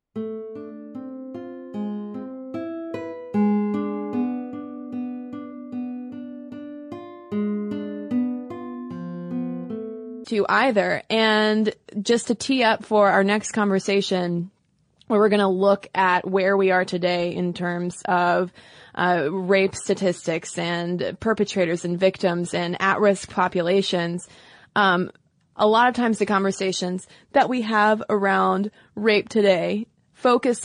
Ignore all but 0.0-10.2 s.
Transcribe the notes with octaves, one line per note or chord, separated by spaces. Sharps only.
A3
D4
C4
F4
G#3
C4
E4
B4
G#3
D4
B3
D4
B3
D4
B3
D4
D4
F4
G#3
D4
B3
F4
F3
B3
A3